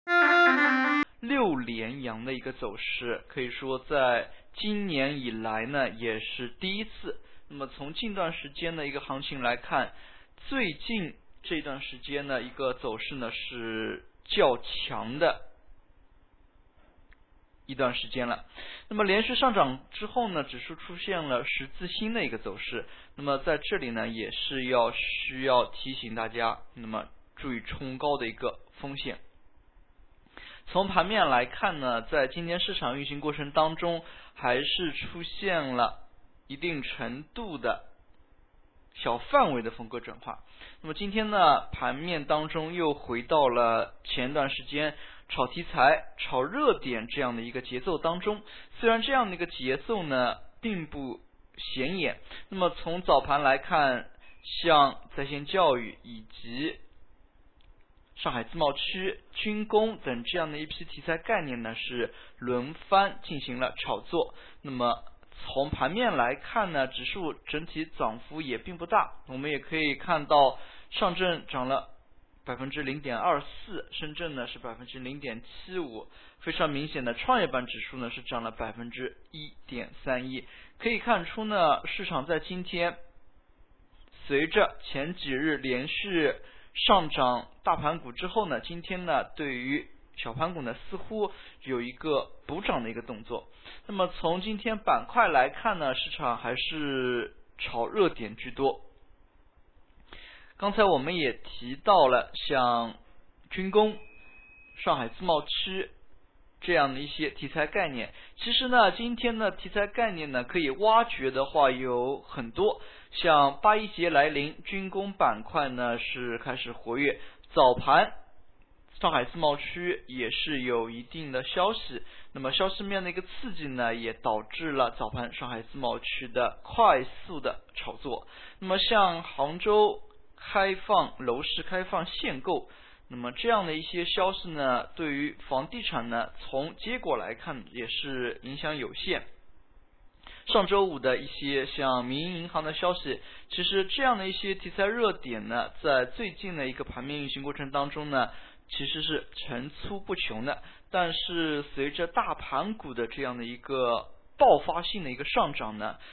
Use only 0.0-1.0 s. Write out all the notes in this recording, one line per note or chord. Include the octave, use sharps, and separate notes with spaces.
F4
D4
F4
C4
D4
C4
D4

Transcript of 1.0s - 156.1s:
六连阳的一个走势，可以说在今年以来呢，也是第一次。那么从近段时间的一个行情来看，最近这段时间的一个走势呢是较强的。一段时间了，那么连续上涨之后呢，指数出现了十字星的一个走势。那么在这里呢，也是要需要提醒大家，那么注意冲高的一个风险。从盘面来看呢，在今天市场运行过程当中，还是出现了一定程度的小范围的风格转化。那么今天呢，盘面当中又回到了前段时间。炒题材、炒热点这样的一个节奏当中，虽然这样的一个节奏呢并不显眼，那么从早盘来看，像在线教育以及上海自贸区、军工等这样的一批题材概念呢是轮番进行了炒作。那么从盘面来看呢，指数整体涨幅也并不大，我们也可以看到上证涨了。百分之零点二四，深圳呢是百分之零点七五，非常明显的创业板指数呢是涨了百分之一点三一。可以看出呢，市场在今天随着前几日连续上涨大盘股之后呢，今天呢对于小盘股呢似乎有一个补涨的一个动作。那么从今天板块来看呢，市场还是炒热点居多。刚才我们也提到了像军工、上海自贸区这样的一些题材概念。其实呢，今天的题材概念呢，可以挖掘的话有很多。像八一节来临，军工板块呢是开始活跃。早盘上海自贸区也是有一定的消息，那么消息面的一个刺激呢，也导致了早盘上海自贸区的快速的炒作。那么像杭州。开放楼市开放限购，那么这样的一些消息呢，对于房地产呢，从结果来看也是影响有限。上周五的一些像民营银行的消息，其实这样的一些题材热点呢，在最近的一个盘面运行过程当中呢，其实是层出不穷的。但是随着大盘股的这样的一个爆发性的一个上涨呢，